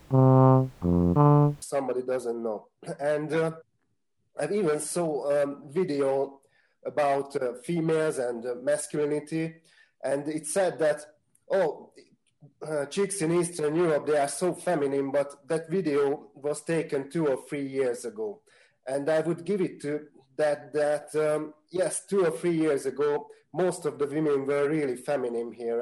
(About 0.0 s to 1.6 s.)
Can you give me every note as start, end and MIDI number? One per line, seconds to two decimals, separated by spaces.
0.12 0.62 48
0.83 1.14 41
1.15 1.47 50